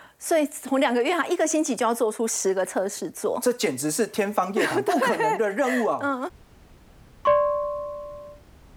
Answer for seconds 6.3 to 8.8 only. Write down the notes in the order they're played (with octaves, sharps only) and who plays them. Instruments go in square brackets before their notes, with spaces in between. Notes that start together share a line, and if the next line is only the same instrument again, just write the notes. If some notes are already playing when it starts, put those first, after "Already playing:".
[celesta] D5 C6 C#6